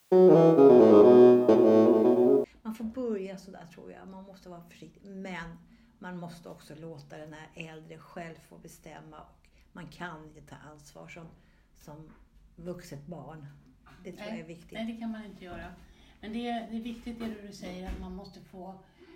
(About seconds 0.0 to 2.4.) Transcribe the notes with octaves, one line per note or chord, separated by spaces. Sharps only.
F#3
D#3
E3
C#3
B2
A2
G#2
B2
A2
B2
A2
B2
A2
B2
B2
C#3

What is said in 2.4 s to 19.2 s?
Man får börja sådär tror jag. Man måste vara försiktig. Men man måste också låta den här äldre själv få bestämma. Och man kan inte ta ansvar som, som vuxet barn. Det tror jag är viktigt. Nej, det kan man inte göra. Men det är, det är viktigt det du säger, att man måste få